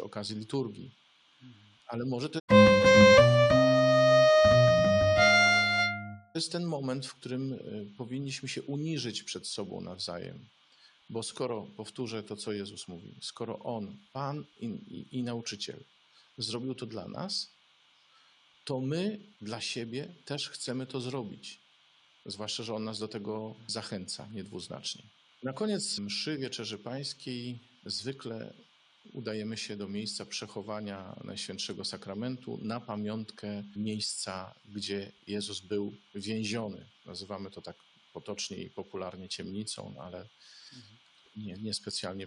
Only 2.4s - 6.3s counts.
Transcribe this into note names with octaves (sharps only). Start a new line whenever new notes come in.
G#2 C5
G2
G2 C5
G#2
G2
B2 D5
C3 D#5
G#2
B2
F2
G#2
G2
G2
G#2 F5